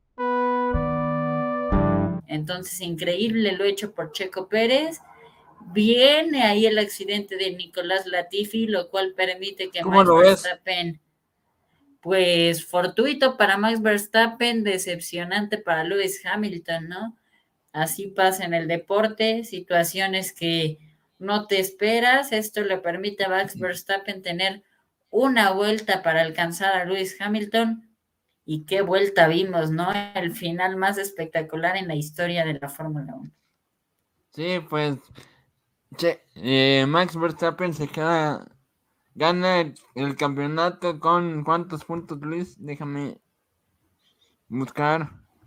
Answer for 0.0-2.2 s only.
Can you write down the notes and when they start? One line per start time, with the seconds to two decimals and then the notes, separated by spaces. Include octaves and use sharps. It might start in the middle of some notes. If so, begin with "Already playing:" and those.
0.19 B3 B4
0.74 D#3 D5
1.72 G2 C#3 F3 D4 E4 A4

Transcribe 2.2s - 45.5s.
Entonces, increíble lo hecho por Checo Pérez. Viene ahí el accidente de Nicolás Latifi, lo cual permite que Max Verstappen, pues fortuito para Max Verstappen, decepcionante para Lewis Hamilton, ¿no? Así pasa en el deporte, situaciones que no te esperas. Esto le permite a Max Verstappen tener una vuelta para alcanzar a Lewis Hamilton. Y qué vuelta vimos, ¿no? El final más espectacular en la historia de la Fórmula 1. Sí, pues eh, Max Verstappen se queda, gana el, campeonato con cuántos puntos, Luis? Déjame buscar.